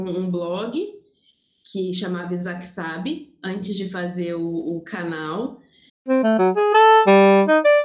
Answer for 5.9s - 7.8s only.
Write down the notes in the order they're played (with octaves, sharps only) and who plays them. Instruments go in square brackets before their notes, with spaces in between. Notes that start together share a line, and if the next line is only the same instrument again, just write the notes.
[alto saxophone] C4
A3
F#3
G#4
A4
G3
D#4
D5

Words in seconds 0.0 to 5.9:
um blog que chamava Isaac Sabe, antes de fazer o, o canal.